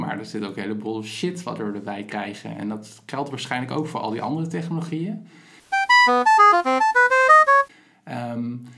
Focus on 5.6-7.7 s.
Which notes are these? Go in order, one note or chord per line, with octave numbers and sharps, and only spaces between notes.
G5
B5
B3
A5
G#4
F4
C4
A5
B4
C5
D#5
C#5